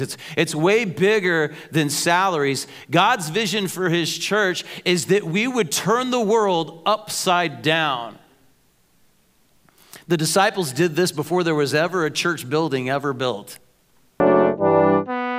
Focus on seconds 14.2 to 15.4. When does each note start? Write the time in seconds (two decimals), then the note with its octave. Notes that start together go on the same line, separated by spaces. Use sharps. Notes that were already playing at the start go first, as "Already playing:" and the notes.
Already playing: F#1 F#2 F#3 A3 D4
14.60 G2 E3 G3 D4
15.07 B3